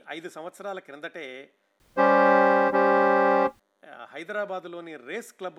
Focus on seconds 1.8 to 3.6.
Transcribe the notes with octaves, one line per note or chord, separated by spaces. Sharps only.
G3 C#4 G4 C5
G3 C#4 G4 C5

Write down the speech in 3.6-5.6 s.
హైదరాబాదులోని రేస్ క్లబ్